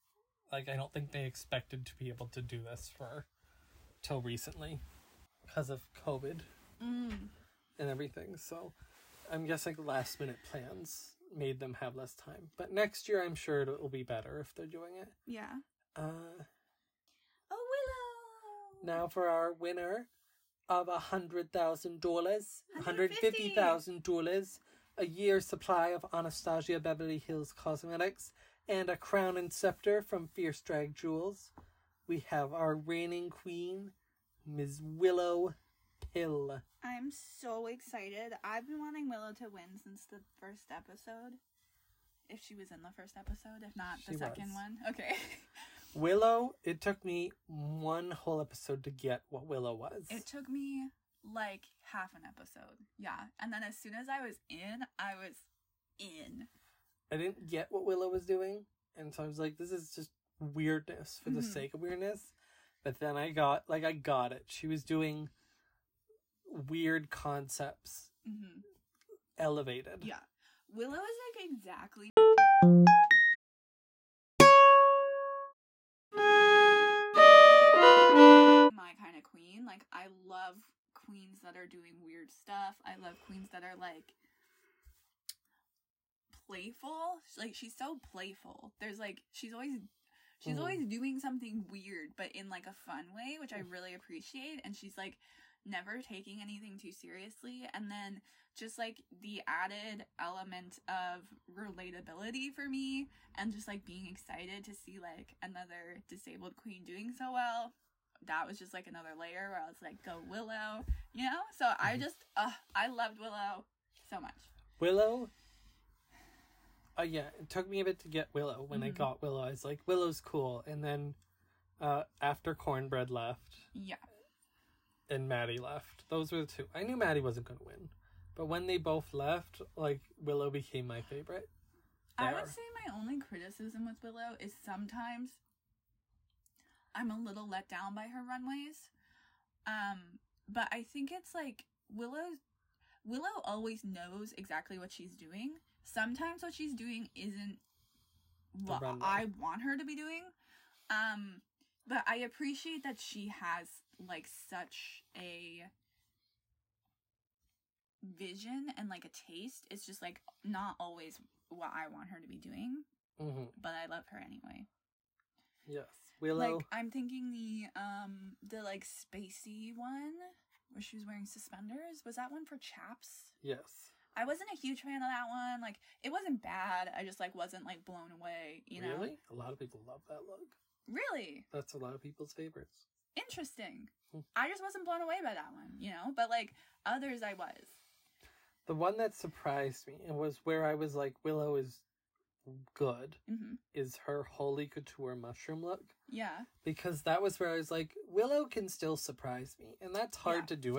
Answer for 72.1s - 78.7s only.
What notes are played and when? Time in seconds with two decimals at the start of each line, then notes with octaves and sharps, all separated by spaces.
72.17 A4
72.38 G5
72.63 F3
72.87 G#5
73.11 A#6
74.40 C#5
76.16 G#4 G#5
77.16 D5 D#5
77.77 F4 B4
78.13 D4 B4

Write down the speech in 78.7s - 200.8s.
my kind of queen. Like I love queens that are doing weird stuff. I love queens that are like playful. Like she's so playful. There's like she's always she's Mhm. always doing something weird but in like a fun way, which I really appreciate and she's like never taking anything too seriously and then just like the added element of relatability for me and just like being excited to see like another disabled queen doing so well that was just like another layer where i was like go willow you know so i just uh i loved willow so much Willow. Uh, yeah, it took me a bit to get Willow. When I Mhm. got Willow, I was like, Willow's cool. And then uh, after Kornbread left yeah and Maddy left, those were the two. I knew Maddy wasn't going to win. But when they both left, like, Willow became my favorite. I would say my only criticism with Willow is sometimes I'm a little let down by her runways. Um, but I think it's like Willow Willow always knows exactly what she's doing. Sometimes what she's doing isn't what. I want her to be doing. Um, but I appreciate that she has like such a vision and like a taste. It's just like not always what I want her to be doing, hmm but I love her anyway. Yes. Willow. Like I'm thinking the um the like spacey one where she was wearing suspenders. Was that one for chaps? yes. I wasn't a huge fan of that one. Like it wasn't bad. I just like wasn't like blown away, you know. Really? A lot of people love that look. Really? That's a lot of people's favorites. Interesting. Hmm. I just wasn't blown away by that one, you know? But like others I was. The one that surprised me was where I was like, Willow is good, Mhm. is her holy couture mushroom look. Yeah. Because that was where I was like, Willow can still surprise me. And that's hard Yeah. to do